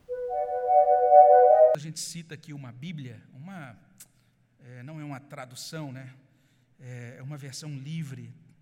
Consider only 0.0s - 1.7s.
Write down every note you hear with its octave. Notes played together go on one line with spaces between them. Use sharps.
B4
D5 F#5
B4
D5 F#5
B4
D5 F#5
B4
D#5 G5